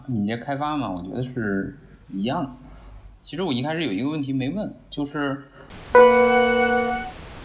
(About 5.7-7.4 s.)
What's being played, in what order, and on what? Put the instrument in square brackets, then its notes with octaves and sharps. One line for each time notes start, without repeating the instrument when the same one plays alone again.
[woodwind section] A#3 F#5 [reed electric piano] B4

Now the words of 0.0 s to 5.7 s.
敏捷开发吗？我觉得是一样的。其实我一开始有一个问题没问，就是。